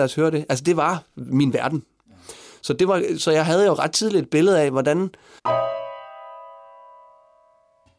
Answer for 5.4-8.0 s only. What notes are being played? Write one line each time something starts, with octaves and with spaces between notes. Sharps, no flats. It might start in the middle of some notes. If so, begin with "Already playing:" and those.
C#5 D#5 E5 G5 B5 D#6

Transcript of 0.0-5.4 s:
Lad os høre det. Altså, det var min verden. Så, det var, så jeg havde jo ret tidligt et billede af, hvordan,